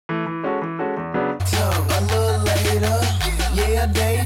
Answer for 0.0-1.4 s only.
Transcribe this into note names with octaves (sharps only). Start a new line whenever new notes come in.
E3 A3
E3
G#3 C#4 F#4 A4
E3
G#3 C#4 F#4 A4
E2
C#3 F#3 B3 D4